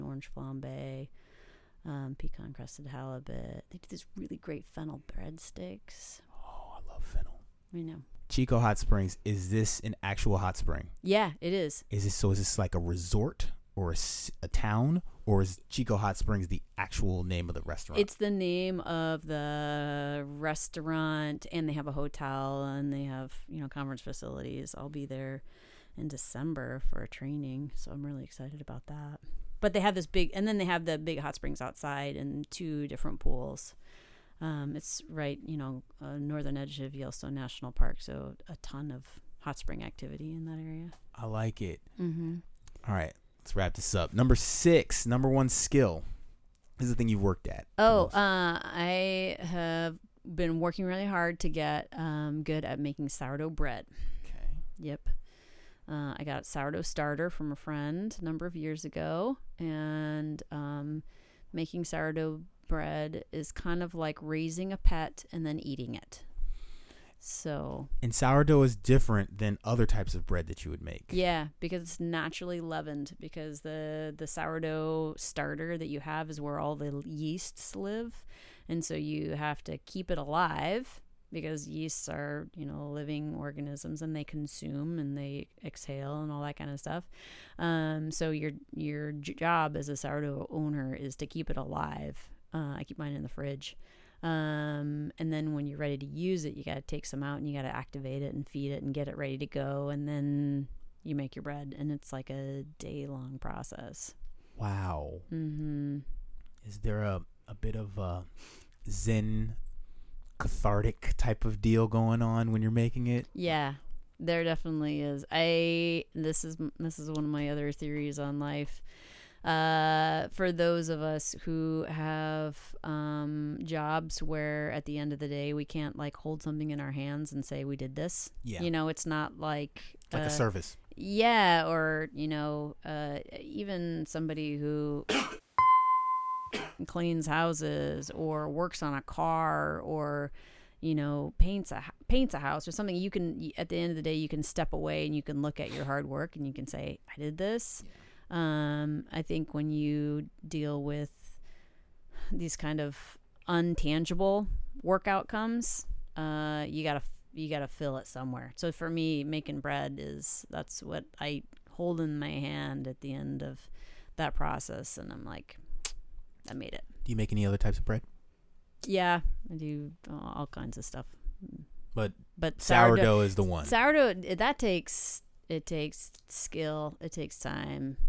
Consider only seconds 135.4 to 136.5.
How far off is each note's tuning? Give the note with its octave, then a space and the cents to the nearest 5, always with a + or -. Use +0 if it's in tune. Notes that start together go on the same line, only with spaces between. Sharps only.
C6 -30